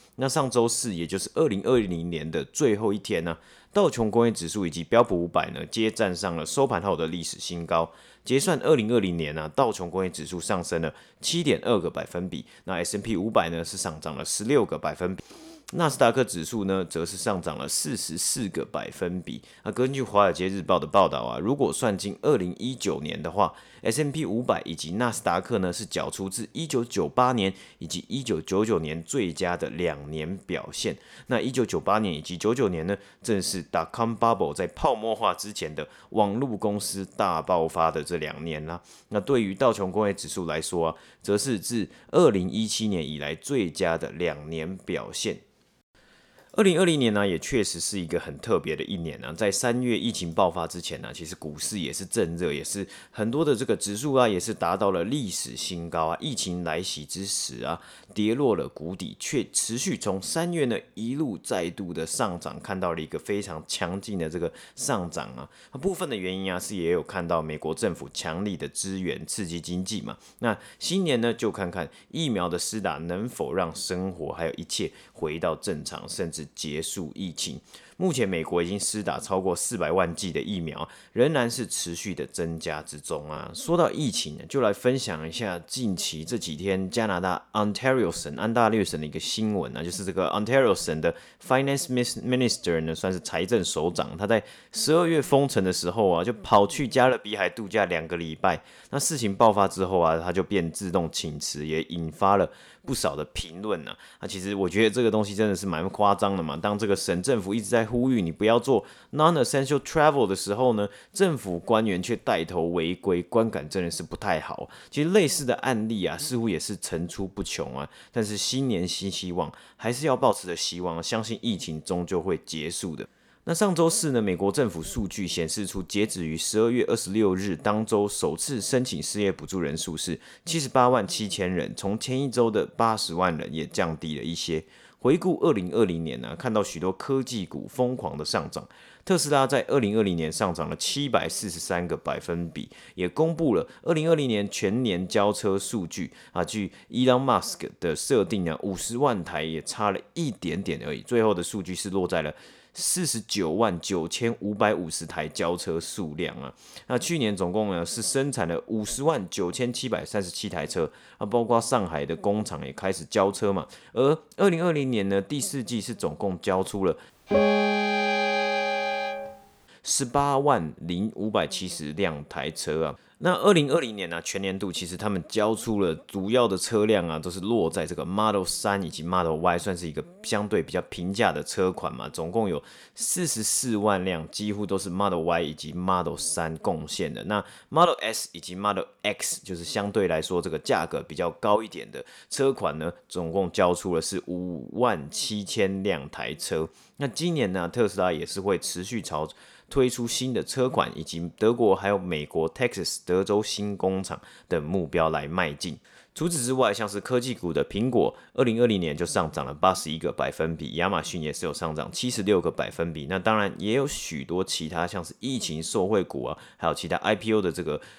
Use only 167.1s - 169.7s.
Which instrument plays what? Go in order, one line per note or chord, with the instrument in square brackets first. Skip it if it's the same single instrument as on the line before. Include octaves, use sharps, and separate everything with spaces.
[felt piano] G#3 C#5 [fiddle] G#4 G5